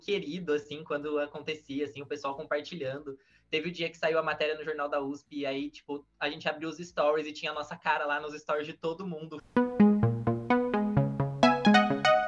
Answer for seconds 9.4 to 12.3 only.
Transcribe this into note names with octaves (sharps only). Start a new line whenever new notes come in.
B3
G#3
A#2
A#2
B3
G#3
C#3
C#3
B3 E5 G#5
G#3 G#5
D#5 F#5
C#3
D#5 F#5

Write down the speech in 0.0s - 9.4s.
querido, assim, quando acontecia, assim, o pessoal compartilhando. Teve o dia que saiu a matéria no Jornal da USP, e aí, tipo, a gente abriu os stories e tinha a nossa cara lá nos stories de todo mundo.